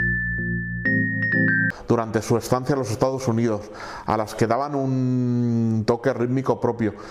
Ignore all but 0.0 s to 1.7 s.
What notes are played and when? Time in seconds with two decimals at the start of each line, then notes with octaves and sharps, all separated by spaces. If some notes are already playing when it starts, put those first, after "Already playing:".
Already playing: A#1 A#2 F3 A6
0.38 A#1 A#2 F3
0.85 A2 E3 G3 C4 A#6
1.22 A#6
1.32 A2 E3 G3 C4 A6
1.48 G6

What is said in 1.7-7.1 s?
durante su estancia en los Estados Unidos, a las que daban un toque rítmico propio.